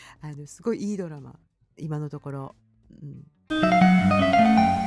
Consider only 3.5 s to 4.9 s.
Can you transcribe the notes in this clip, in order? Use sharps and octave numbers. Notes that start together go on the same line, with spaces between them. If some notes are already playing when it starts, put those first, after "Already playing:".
Already playing: D#4
F#3 E5
F5
F#3 F#5
G2
D#5
C#4 E5
F5
A3
F#5
F#2 G5